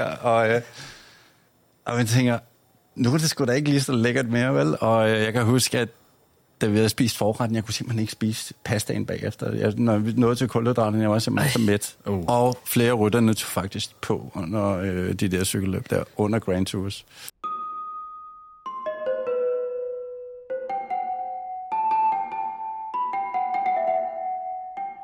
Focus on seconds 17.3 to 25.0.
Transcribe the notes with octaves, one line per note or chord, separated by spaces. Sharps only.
D#6
C6
D#5
C5
B4
C5
G5
F#5
A5
A5
G5
A5
B5
G5
F#5
G5
F#5
E5
F#5
G5